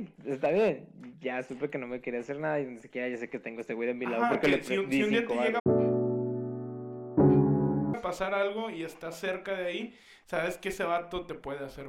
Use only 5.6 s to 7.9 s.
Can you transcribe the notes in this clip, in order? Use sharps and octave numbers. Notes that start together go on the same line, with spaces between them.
B2 A3 D4 A4
D2 C#3 G#3 C#4 F#4